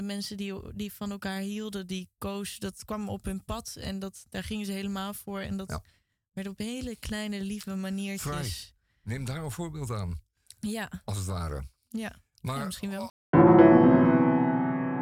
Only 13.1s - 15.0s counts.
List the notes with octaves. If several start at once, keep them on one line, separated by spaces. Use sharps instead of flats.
A1 A2 D3 F3
F#3
E3
B2
C3